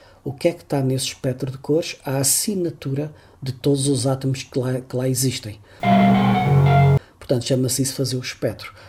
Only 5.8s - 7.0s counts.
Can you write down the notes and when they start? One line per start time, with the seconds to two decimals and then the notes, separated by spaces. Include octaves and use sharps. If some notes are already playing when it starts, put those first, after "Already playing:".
5.83 B2 G3 F5
5.91 E5
5.99 F5
6.14 F#5
6.24 G5
6.35 F#5
6.45 F#2 C#3
6.66 F5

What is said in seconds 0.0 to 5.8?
O que é que está nesse espectro de cores? A assinatura de todos os átomos que lá, que lá existem.